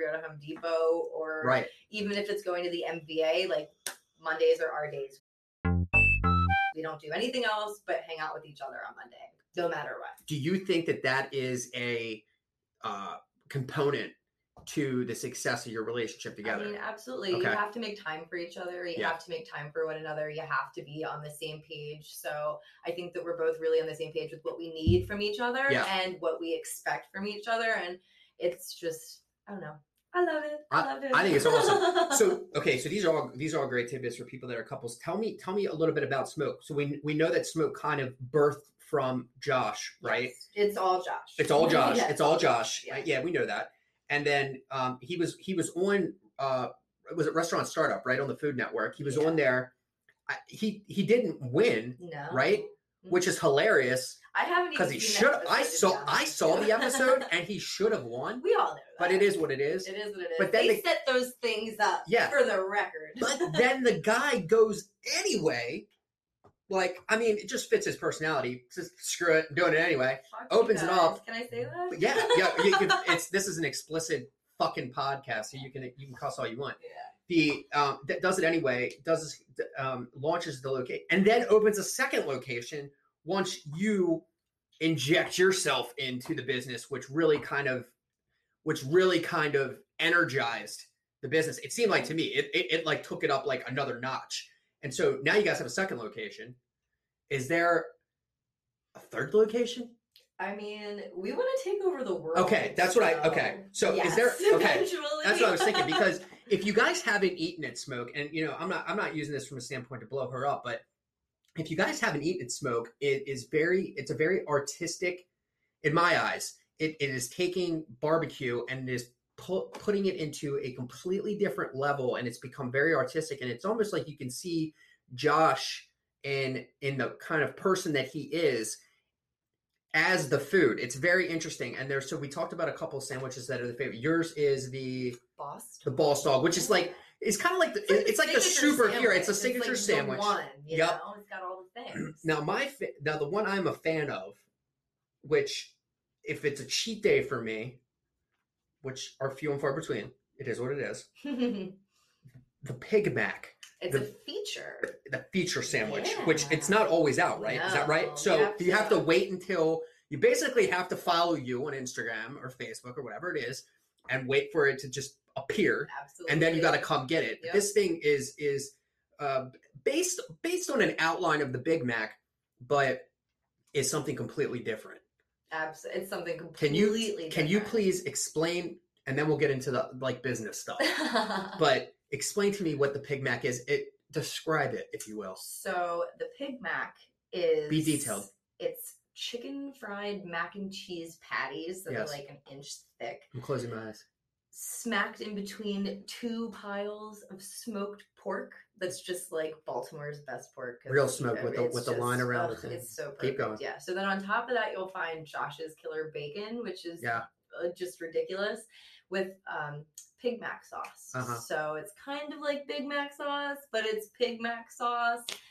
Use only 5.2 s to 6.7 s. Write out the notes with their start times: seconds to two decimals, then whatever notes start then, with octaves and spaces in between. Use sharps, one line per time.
5.65 F2
5.94 G1 E7
6.24 F2 E6
6.48 G5